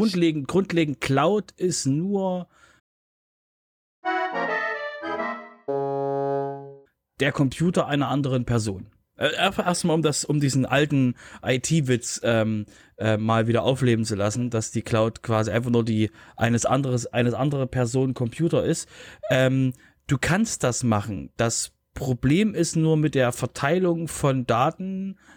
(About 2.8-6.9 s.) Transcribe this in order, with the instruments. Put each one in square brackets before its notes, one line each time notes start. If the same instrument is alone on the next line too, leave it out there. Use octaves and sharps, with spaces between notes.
[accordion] E4 F#4 F#5
F3 A#3 C#4 A#4 A#5
A4 D#5 E5 A5
D5
F2 E4 G#4 G6
G#3 A#3 E5
[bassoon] C#3